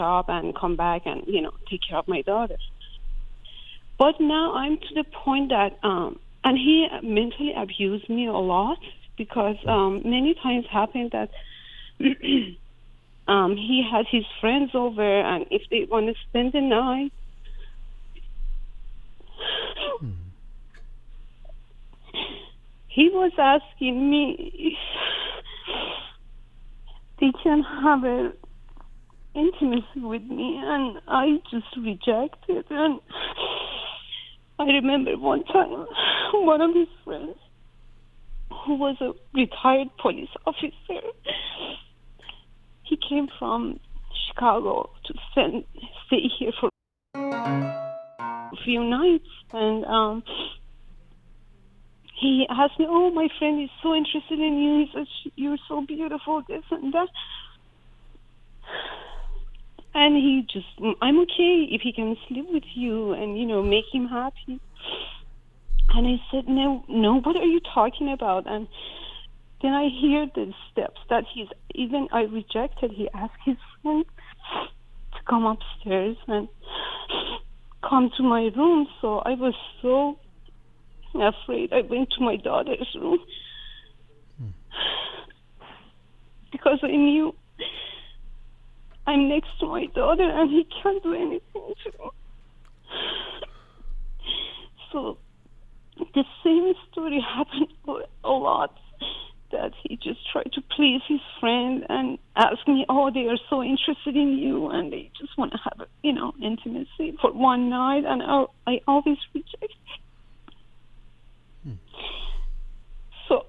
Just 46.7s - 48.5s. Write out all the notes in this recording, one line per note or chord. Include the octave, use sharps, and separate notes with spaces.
C#4
A#3
C#3
E5
A#2